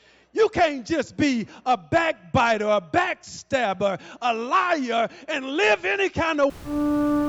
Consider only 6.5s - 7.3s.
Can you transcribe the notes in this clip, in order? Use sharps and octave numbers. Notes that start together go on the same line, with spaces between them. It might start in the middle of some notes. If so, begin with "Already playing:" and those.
D4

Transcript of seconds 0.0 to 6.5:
You can't just be a backbiter, a backstabber, a liar, and live any kind of